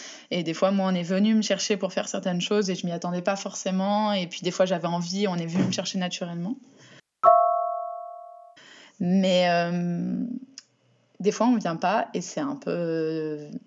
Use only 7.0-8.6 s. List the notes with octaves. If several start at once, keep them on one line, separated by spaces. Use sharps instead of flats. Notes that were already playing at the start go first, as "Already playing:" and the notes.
E5 F5 C#6 E6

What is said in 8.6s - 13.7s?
Mais euh, des fois, on vient pas et c'est un peu.